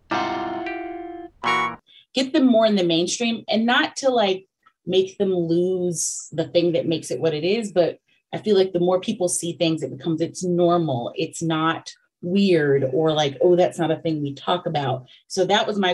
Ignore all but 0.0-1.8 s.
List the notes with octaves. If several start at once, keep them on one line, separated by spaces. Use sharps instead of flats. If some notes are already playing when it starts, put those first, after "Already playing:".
G#2 C3 G3 E4 F4 F#5
G4
A#2 E3 F#4 A#4 B5 C#6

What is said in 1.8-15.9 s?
get them more in the mainstream and not to like make them lose the thing that makes it what it is but i feel like the more people see things it becomes it's normal it's not weird or like oh that's not a thing we talk about so that was my